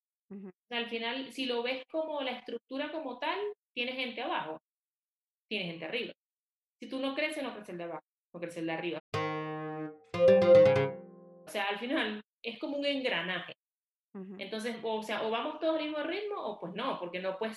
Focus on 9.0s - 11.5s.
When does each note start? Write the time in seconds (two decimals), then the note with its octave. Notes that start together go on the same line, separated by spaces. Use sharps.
9.14 D#3
10.14 F3
10.28 G3
10.42 F3
10.55 D#3
10.65 C#3
10.76 C#3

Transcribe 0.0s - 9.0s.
O sea, al final, si lo ves como la estructura como tal, tienes gente abajo, tienes gente arriba. Si tú no creces, no crece el de abajo, no crece el de arriba.